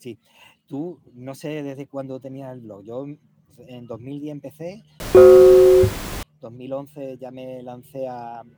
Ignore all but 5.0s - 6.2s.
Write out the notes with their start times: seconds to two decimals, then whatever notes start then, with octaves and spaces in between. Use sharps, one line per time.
5.15 F#4 C5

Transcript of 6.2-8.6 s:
2011 ya me lancé a